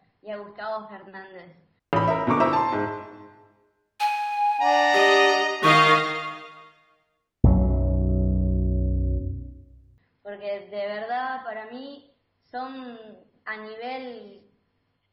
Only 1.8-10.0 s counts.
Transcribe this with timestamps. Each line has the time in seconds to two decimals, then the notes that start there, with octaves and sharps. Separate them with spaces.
1.93 A1 B5
2.08 A#4 E5
2.27 B2 D3 A#4 C#6 D6
2.40 E4 C5 E5 A#5 E6
2.53 A5 C6
2.72 G#2
4.00 G#5
4.61 D4 F#5 A#5
4.94 G4 D#5
5.63 D#3 D#5 F5 C#6
7.44 B1 F#2 F#3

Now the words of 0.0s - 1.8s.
y a Gustavo Fernández,